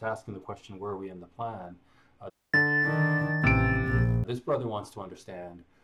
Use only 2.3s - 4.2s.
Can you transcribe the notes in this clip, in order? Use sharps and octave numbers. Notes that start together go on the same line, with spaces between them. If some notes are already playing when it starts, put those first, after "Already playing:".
D3 A6
D#3 D4
A1 C3 D7
A#1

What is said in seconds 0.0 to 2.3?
asking the question, where are we in the plan? Uh,